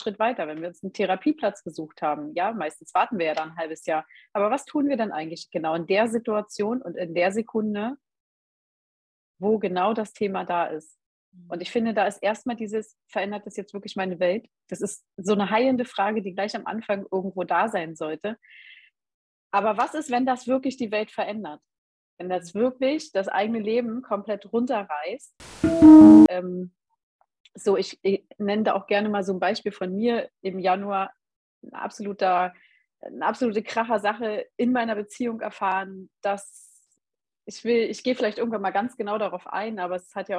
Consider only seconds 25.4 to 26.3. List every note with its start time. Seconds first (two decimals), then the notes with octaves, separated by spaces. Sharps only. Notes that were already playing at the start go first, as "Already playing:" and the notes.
25.64 E4
25.82 D#4
26.01 A3